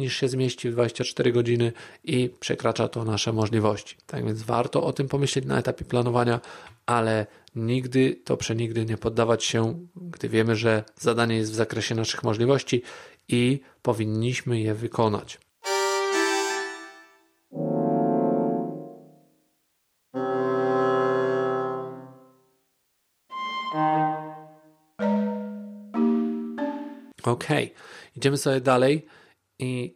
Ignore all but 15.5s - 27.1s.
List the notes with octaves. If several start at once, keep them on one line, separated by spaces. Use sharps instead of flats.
G4 A#4 D5
E4 F#5 G5 A5
D#3 F3 F#3 A3 A#3 C4
C3 E3 C4 C#4
C6
D#3
G#3 B4 D5 D#5 A#5
A#3 D#4 G4
C#4 D4 D5